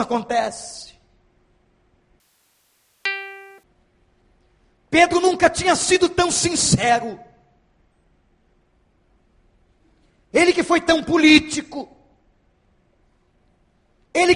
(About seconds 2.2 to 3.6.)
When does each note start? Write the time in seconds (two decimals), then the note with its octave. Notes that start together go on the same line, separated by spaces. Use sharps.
3.05 G4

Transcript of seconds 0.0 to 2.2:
acontece.